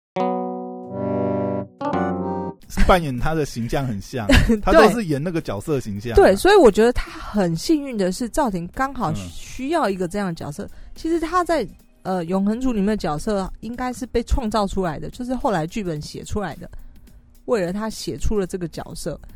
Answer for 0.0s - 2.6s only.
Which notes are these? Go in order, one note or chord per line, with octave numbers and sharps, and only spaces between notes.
F#3 B3
G2 B2 G3
E2 B2 E3 C#4 D4
F#2 F3 C4 D5 F#5
D#4 G4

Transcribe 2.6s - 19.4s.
扮演他的形象很像，他对都是演那个角色形象。对，，所以我觉得他很幸运的是，赵婷刚好嗯需要一个这样的角色。其实他在呃《永恒族》里面的角色应该是被创造出来的，就是后来剧本写出来的，为了他写出了这个角色，